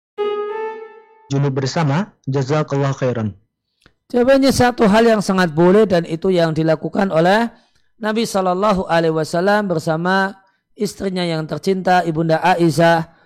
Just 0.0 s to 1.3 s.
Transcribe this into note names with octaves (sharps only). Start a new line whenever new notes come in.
G#4
A4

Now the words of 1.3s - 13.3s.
junub bersama? Jazakallah khairan. Jawabannya satu hal yang sangat boleh dan itu yang dilakukan oleh Nabi Shallallahu Alaihi Wasallam bersama istrinya yang tercinta ibunda Aisyah